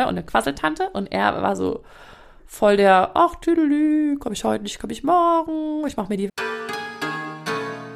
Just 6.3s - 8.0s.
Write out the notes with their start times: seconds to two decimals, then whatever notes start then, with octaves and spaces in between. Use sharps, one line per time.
6.38 A#3 G4 A4 B4
6.69 G#4 G#5
7.01 D#3 G#4 G#5
7.46 B2 A3 C#4 F4 D#5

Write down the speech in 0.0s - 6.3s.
Und eine Quasseltante. Und er war so, voll der, ach, tüdelü, komme ich heute nicht, komme ich morgen, ich mache mir die